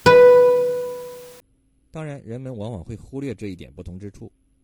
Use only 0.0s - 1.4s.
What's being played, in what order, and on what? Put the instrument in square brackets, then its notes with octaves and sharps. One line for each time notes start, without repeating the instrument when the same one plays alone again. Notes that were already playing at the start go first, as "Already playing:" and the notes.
[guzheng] B4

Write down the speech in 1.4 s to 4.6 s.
当然，人们往往会忽略这一点不同之处，